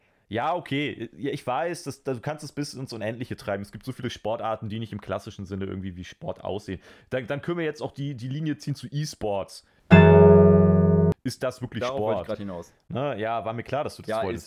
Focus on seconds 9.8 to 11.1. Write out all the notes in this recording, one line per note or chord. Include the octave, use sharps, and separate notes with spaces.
F#2 E3 G#3 A6 C#7 E7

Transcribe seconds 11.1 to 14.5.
Ist das wirklich Darauf Sport? Ich gerade hinaus. Na, ja, war mir klar, dass du das ja, wolltest.